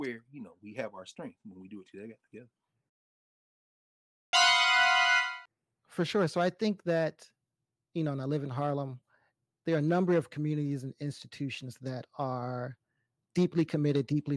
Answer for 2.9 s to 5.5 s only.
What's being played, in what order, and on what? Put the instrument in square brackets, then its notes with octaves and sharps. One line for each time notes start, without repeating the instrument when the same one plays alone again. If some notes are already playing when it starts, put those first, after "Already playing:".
[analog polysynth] F5 F#5 B5 C6 D#6 F#6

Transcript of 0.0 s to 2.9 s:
where you know we have our strength when we do it together.